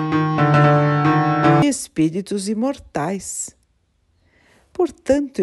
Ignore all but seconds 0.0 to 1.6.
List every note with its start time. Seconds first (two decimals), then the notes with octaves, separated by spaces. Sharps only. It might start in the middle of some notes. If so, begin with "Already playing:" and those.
Already playing: D#3
0.12 D#3
0.38 D3
0.54 D3
0.64 D3
1.05 D#3
1.43 D3 E3